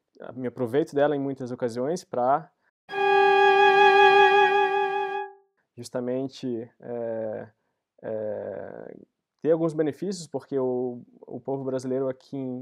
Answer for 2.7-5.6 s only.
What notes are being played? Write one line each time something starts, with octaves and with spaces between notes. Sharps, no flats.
G4 G#5